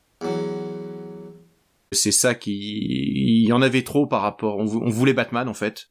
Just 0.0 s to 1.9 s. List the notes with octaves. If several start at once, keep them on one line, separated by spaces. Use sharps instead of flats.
E2 F#3